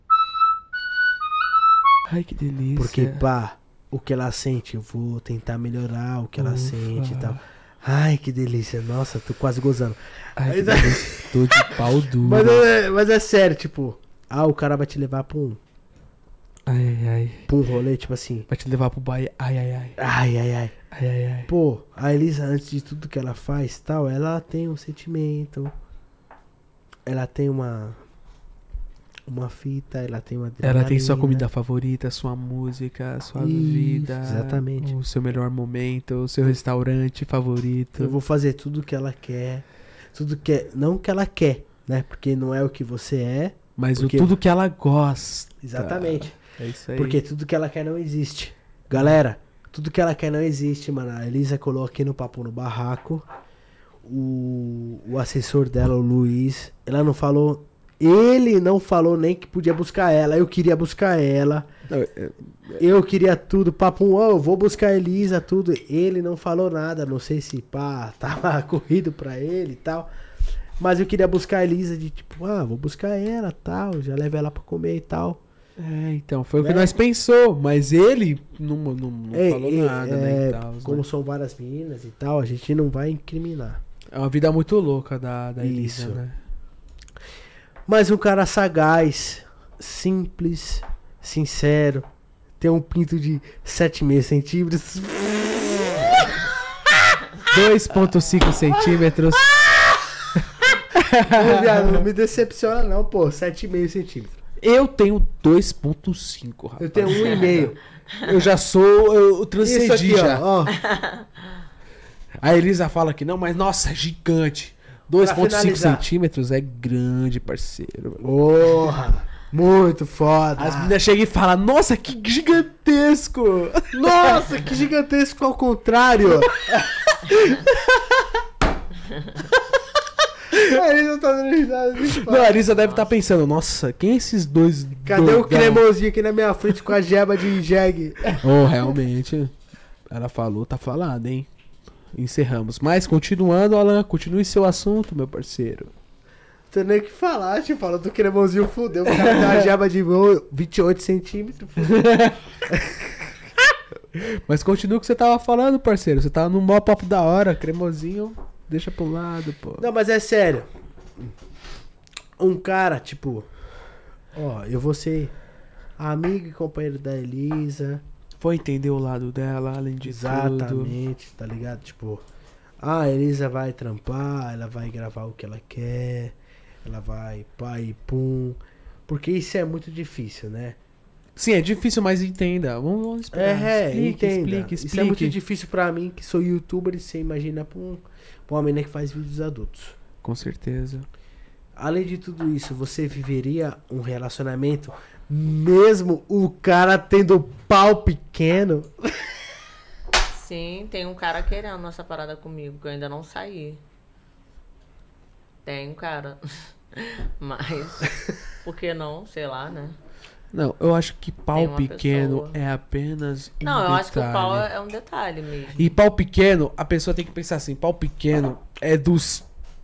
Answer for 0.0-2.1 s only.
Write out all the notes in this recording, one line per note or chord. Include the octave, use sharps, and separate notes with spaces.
E6
F#6
F#6
D#6
D#6
F#6
E6
C#6